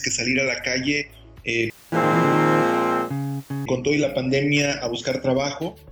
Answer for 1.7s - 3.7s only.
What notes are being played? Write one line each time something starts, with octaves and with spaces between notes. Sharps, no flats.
A#2 E3 F3 G#3 C4
D#3
E3
D3
D#3
C#3
C#3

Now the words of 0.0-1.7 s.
que salir a la calle eh,